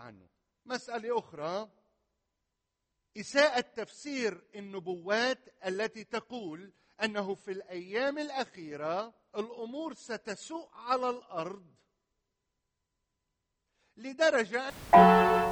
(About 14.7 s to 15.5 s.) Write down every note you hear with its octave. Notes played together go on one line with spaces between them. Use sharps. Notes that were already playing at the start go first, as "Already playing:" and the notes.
F#3 A4 F5 G5 B5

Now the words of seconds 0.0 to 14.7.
عنه. مسألة أخرى إساءة تفسير النبوات التي تقول أنه في الأيام الأخيرة الأمور ستسوء على الأرض لدرجة